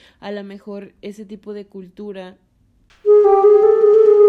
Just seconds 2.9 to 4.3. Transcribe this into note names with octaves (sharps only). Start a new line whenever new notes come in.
G#4
G4
G#4
A4
G#4
A4
G#4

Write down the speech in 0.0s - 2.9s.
a lo mejor ese tipo de cultura